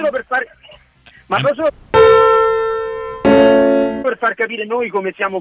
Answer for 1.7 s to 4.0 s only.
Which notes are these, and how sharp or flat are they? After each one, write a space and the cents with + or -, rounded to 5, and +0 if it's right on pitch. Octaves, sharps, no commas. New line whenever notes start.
A4 +30 C5 -30
A3 +10 C#4 +0 F4 +30